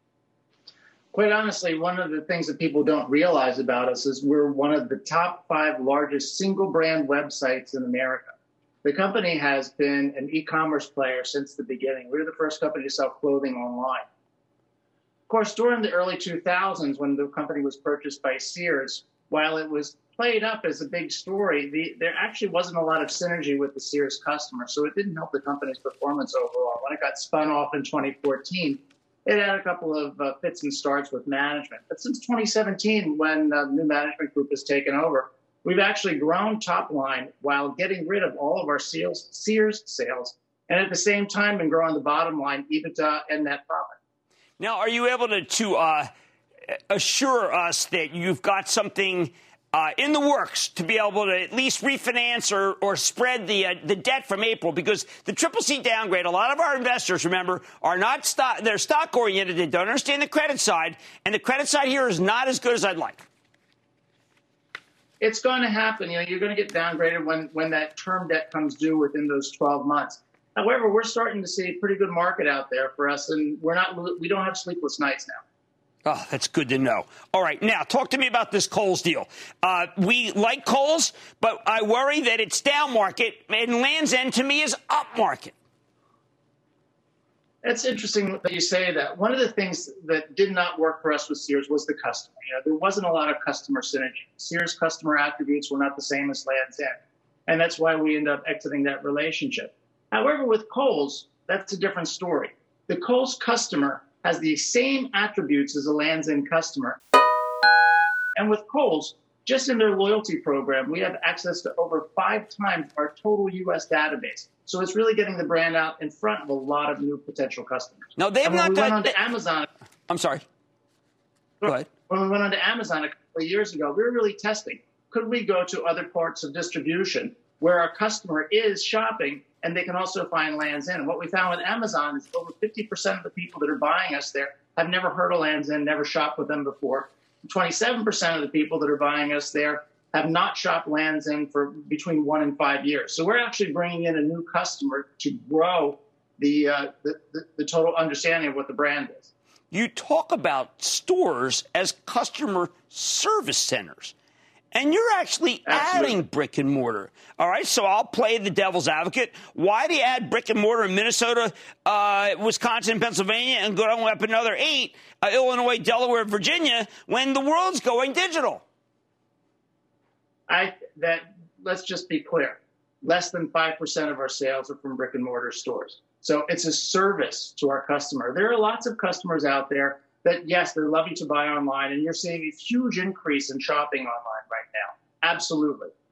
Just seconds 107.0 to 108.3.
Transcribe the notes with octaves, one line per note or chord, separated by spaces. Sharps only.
B4 D#5
G#5 F#6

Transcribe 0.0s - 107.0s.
Quite honestly, one of the things that people don't realize about us is we're one of the top five largest single brand websites in America. The company has been an e-commerce player since the beginning. We were the first company to sell clothing online. Of course, during the early 2000s, when the company was purchased by Sears, while it was played up as a big story, the, there actually wasn't a lot of synergy with the Sears customer, so it didn't help the company's performance overall. When it got spun off in 2014, it had a couple of uh, fits and starts with management. But since 2017, when uh, the new management group has taken over, we've actually grown top line while getting rid of all of our Sears, Sears sales, and at the same time been growing the bottom line, EBITDA and net profit. Now, are you able to, to uh, assure us that you've got something uh, in the works to be able to at least refinance or, or spread the uh, the debt from April because the triple C downgrade. A lot of our investors, remember, are not stock they're stock oriented. They don't understand the credit side, and the credit side here is not as good as I'd like. It's going to happen. You know, you're going to get downgraded when when that term debt comes due within those 12 months. However, we're starting to see a pretty good market out there for us, and we're not we don't have sleepless nights now. Oh, that's good to know. All right, now talk to me about this Kohl's deal. Uh, we like Kohl's, but I worry that it's down market, and Land's End to me is up market. It's interesting that you say that. One of the things that did not work for us with Sears was the customer. You know, there wasn't a lot of customer synergy. Sears customer attributes were not the same as Land's End, and that's why we ended up exiting that relationship. However, with Kohl's, that's a different story. The Kohl's customer has the same attributes as a Land's End customer.